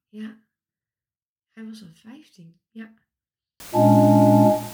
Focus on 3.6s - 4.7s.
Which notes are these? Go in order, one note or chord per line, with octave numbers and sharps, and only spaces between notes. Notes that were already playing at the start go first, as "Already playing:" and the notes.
A#2 G#3 C#4 D4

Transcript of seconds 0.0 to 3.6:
Ja. Hij was al 15, ja.